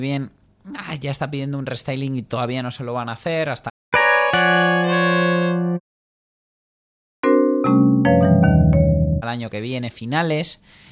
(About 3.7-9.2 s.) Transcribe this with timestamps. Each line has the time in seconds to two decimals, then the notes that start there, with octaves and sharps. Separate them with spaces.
3.94 B4 C#5 D5 G#5 A#5
4.33 F3 D5 F#5
4.85 C5 C#5
7.23 C4 D4 F#4 A#4 C5
7.64 C3 G3 A3 C#4
8.05 F#2 F3 B4 C#5 F5
8.21 B2 E3 G3
8.43 D#2 D#3
8.73 C#5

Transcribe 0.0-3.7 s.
bien, ah, ya está pidiendo un restyling y todavía no se lo van a hacer hasta